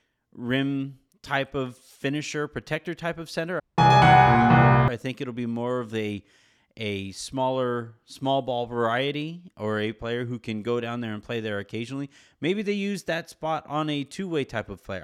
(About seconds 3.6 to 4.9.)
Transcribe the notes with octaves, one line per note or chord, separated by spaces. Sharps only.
C2 G#5
G#5
C2 F#5
A#2
C2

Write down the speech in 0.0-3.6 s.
rim type of finisher, protector type of center.